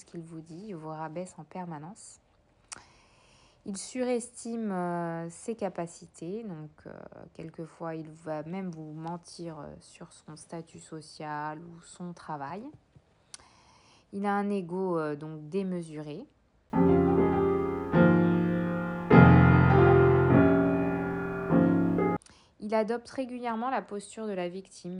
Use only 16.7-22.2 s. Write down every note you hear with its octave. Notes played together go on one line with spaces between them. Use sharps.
F2 C#3 G3 G4 G5
F4 F5
G4
G#3 G#4
G4
G#2 F3 A#3
F1 F2 D#3 G#3 A#3 G#4
G4
F4
G4
A#1 A#2 G3 C#4
G#2 F3 A#3 C#4
G#4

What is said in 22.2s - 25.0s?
Il adopte régulièrement la posture de la victime.